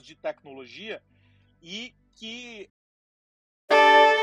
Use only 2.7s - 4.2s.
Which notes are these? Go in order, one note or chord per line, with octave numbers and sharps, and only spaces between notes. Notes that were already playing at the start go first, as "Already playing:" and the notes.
D4 G4 A4 D5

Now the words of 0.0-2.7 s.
de tecnologia e que